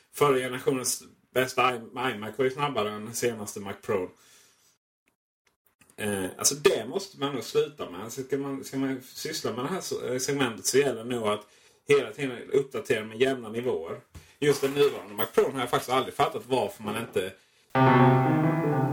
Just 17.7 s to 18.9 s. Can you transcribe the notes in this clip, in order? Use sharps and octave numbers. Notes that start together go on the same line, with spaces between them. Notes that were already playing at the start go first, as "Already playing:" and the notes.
C3
B2
C3
D#3
E3
D3
C3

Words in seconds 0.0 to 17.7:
förra generationens bästa iMac var ju snabbare än senaste Mac Pro. Eh, alltså det måste man nog sluta med. Alltså ska, man, ska man syssla med det här eh, segmentet så gäller det nog att hela tiden uppdatera med jämna nivåer. Just den nuvarande Mac Pro har jag faktiskt aldrig fattat varför man inte eh,